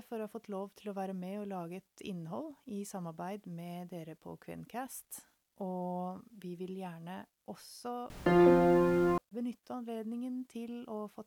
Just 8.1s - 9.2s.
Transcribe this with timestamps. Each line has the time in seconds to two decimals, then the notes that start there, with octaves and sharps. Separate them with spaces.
8.26 F3 F4
8.46 C4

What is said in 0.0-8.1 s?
for å ha fått lov til å være med og lage et innhold i samarbeid med dere på Kvencast. Og vi vil gjerne også